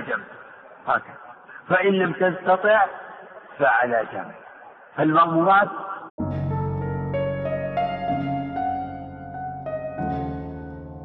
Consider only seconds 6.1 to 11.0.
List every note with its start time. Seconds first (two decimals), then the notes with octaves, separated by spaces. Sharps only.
6.18 F#1 F#2 D#3 A#3 D#4
6.51 A4
6.81 A#4
7.14 C#5
7.45 D#5
7.77 F5
8.08 F2 C#3 F3 F5
8.56 F#5
9.34 F#5
9.66 D#5
9.97 D#2 C#3 F3 A3 D#4 F#5